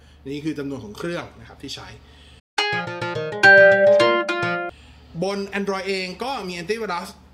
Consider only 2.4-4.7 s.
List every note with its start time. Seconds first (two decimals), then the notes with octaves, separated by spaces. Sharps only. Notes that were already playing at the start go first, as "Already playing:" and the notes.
2.58 G#4
2.72 F3
2.87 F3
3.02 F3
3.15 D#3
3.32 G#3
3.43 G3 G4
3.57 F3
3.72 G3
3.87 G#3
4.00 A#3 F4
4.29 F4
4.43 F3